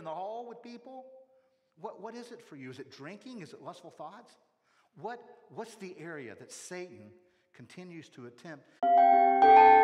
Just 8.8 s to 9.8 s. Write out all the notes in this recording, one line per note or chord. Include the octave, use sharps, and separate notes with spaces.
C4 G4 F5
G5
C4 G4
D4 A4 G5
A5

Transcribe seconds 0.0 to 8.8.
the hole with people? What, what is it for you? Is it drinking? Is it lustful thoughts? What, what's the area that Satan continues to attempt